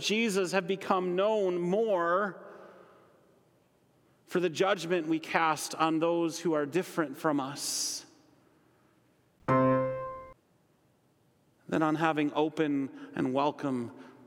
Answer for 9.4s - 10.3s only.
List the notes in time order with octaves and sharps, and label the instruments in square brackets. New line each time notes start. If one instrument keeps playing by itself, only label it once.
[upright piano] C3 [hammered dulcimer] C5